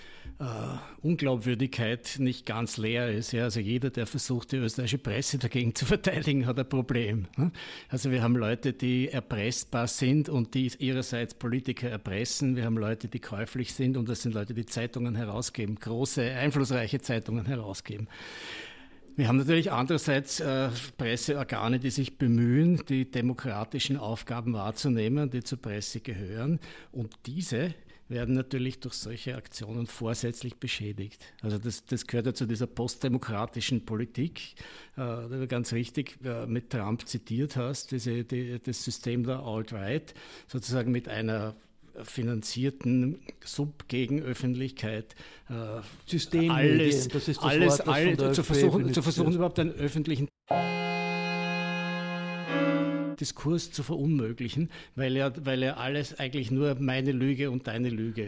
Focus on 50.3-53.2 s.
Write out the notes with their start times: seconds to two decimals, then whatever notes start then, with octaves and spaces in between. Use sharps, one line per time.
50.51 F3 G#4 F5
52.46 E3 C#4 D4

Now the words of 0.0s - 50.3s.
äh, Unglaubwürdigkeit nicht ganz leer ist. Ja, also jeder, der versucht, die österreichische Presse dagegen zu verteidigen, hat ein Problem. Ne? Also wir haben Leute, die erpressbar sind und die ihrerseits Politiker erpressen. Wir haben Leute, die käuflich sind und das sind Leute, die Zeitungen herausgeben, große, einflussreiche Zeitungen herausgeben. Wir haben natürlich andererseits äh, Presseorgane, die sich bemühen, die demokratischen Aufgaben wahrzunehmen, die zur Presse gehören. Und diese werden natürlich durch solche Aktionen vorsätzlich beschädigt. Also das, das gehört ja zu dieser postdemokratischen Politik, äh, du ganz richtig äh, mit Trump zitiert hast, diese, die, das System der Alt-Right, sozusagen mit einer finanzierten Subgegenöffentlichkeit äh, Systemmedien, das ist das alles, Wort, alles zu versuchen, zu versuchen überhaupt einen öffentlichen